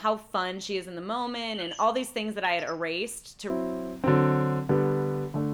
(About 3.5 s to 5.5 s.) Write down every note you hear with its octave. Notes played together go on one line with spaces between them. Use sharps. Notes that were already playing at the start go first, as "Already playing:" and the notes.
Already playing: F#3 C4 E4
D3 F#3 C4
D3 G3 B3
D3 A3 D4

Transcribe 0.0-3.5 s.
how fun she is in the moment and all these things that i had erased to